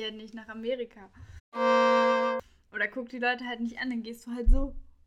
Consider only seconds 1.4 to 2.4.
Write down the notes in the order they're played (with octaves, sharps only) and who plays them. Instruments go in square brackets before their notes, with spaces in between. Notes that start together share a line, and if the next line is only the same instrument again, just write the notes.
[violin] A#3 C5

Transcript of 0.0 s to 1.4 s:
Geh nicht nach Amerika.